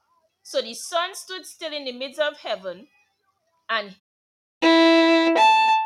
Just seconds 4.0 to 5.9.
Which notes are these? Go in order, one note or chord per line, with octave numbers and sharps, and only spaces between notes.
E4
A5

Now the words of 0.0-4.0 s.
So the sun stood still in the midst of heaven and